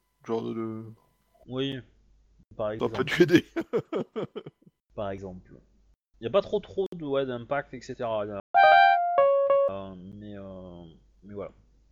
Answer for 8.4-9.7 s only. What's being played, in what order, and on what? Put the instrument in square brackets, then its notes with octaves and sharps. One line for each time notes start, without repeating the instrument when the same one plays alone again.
[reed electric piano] F5 [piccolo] G5
[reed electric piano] D#5
F5
C#5
C#5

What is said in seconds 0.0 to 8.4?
Genre de. oui, par Ça exemple. aurait pas dû aider. par exemple. Il n'y a pas trop trop de ouais, d'impact, etc.